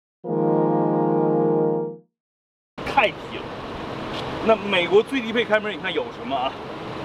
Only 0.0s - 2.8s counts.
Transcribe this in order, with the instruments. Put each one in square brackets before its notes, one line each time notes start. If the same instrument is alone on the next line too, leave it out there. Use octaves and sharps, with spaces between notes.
[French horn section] D#3 F3 G#3 A#3 A#4